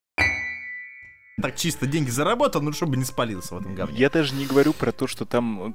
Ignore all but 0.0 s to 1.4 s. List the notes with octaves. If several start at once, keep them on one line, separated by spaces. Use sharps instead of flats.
B6 C#7 D7